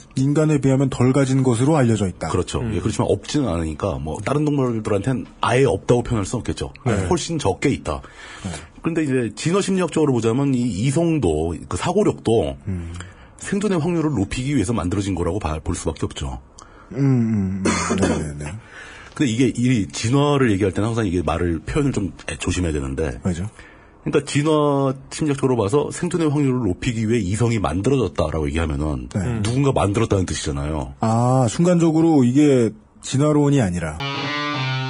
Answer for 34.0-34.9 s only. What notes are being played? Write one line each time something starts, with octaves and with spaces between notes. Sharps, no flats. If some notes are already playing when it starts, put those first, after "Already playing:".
Already playing: C#3
D#3
D3
C3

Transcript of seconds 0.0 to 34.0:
인간에 비하면 덜 가진 것으로 알려져 있다. 그렇죠. 예, 그렇지만 없지는 않으니까 뭐 다른 동물들한테는 아예 없다고 표현할 수는 없겠죠. 네. 훨씬 적게 있다. 그런데 이제 진화 심리학적으로 보자면 이 이성도 그 사고력도 음. 생존의 확률을 높이기 위해서 만들어진 거라고 봐- 볼 수밖에 없죠. 음, 음, 음. 네네네. 근데 이게 이 진화를 얘기할 때는 항상 이게 말을 표현을 좀 조심해야 되는데. 왜죠? 그러니까 진화 심리학적으로 봐서 생존의 확률을 높이기 위해 이성이 만들어졌다라고 얘기하면은 네. 누군가 만들었다는 뜻이잖아요. 아, 순간적으로 이게 진화론이 아니라.